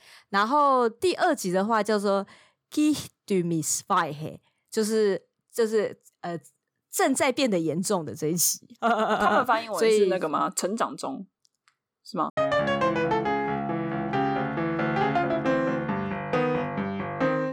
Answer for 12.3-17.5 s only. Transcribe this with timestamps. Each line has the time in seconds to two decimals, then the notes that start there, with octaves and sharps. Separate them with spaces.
12.37 C#3 D#5
12.52 D5
12.59 C#2
12.67 C#5
12.81 E3 C5
12.96 B4
13.03 C#2
13.11 A4
13.25 C#3 G#4
13.48 C#2
13.69 E3
13.91 C#2
14.13 C#3 G4
14.36 D2
14.57 E3
14.79 D2
14.96 G4
15.01 C#3 G#4
15.15 F4
15.23 D2
15.30 E4
15.45 E3 C4
15.67 D2
15.88 G2
16.11 G1
16.33 D#3 B3
16.54 G1
16.77 G2
16.99 G1
17.20 D#3 C4